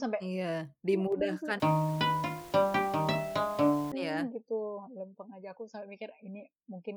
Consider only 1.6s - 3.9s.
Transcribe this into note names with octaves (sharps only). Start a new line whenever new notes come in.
D#3
B4
F4
G3
G4
D#3
E5
G#3
D3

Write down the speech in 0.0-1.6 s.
sampai Iya, dimudahkan